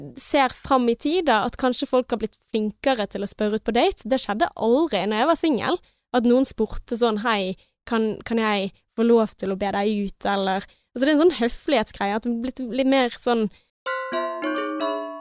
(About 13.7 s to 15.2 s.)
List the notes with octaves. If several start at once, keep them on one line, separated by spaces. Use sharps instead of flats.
C5 C6 F6 F#6 B6
B3 F4 E5 C6
D#4 C#5 C#6 G6
G#4 C#5 D6
D4 E5 B5 C#6